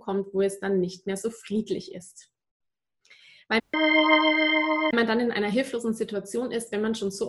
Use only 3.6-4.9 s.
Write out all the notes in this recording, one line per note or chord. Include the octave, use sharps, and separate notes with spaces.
D#4 C6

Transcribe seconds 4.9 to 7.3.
man dann in einer hilflosen Situation ist, wenn man schon so